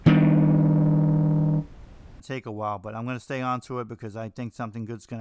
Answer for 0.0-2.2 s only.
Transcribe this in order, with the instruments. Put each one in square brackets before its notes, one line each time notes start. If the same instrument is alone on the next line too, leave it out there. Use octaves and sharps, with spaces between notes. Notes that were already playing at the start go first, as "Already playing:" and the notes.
[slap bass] D#3 G3 B3 D4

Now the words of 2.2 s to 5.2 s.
to take a while, but I'm going to stay on to it because I think something good's going